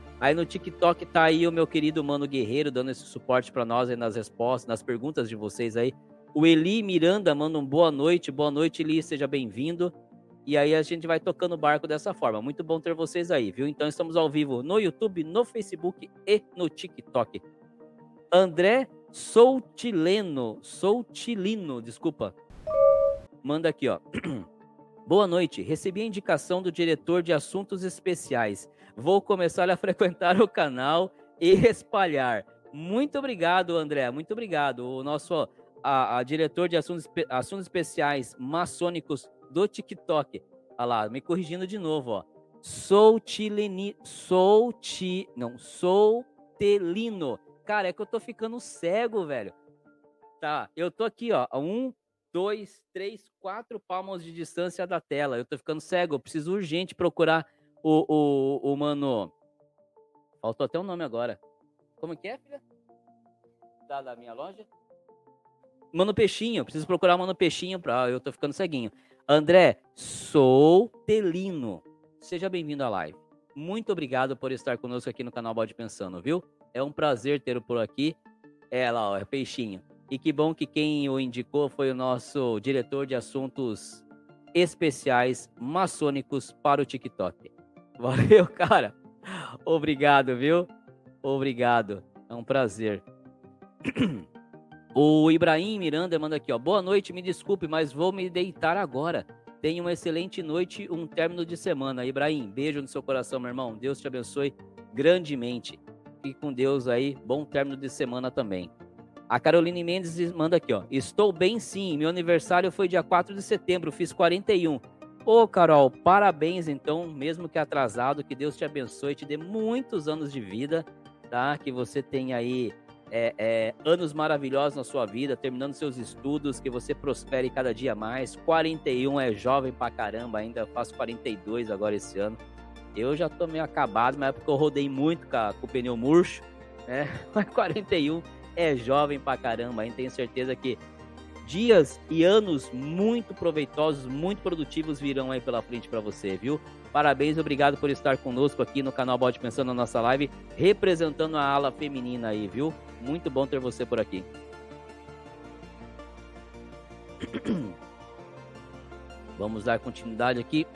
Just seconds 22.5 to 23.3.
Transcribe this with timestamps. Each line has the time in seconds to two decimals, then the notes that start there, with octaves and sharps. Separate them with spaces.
22.67 D#5
22.70 D6
22.74 C#5